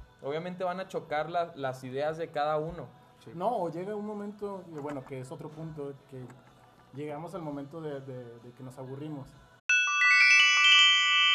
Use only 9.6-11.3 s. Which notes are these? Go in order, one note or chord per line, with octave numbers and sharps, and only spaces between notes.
F#6 E7
D6
D6 B6
C#7
F#6 D7
E7
D6 F#7
D6
G7
F#7
D6 G7